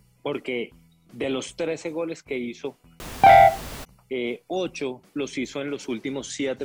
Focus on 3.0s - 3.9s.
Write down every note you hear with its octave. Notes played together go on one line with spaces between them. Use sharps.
E5 F5 G5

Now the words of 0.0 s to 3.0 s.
porque de los 13 goles que hizo,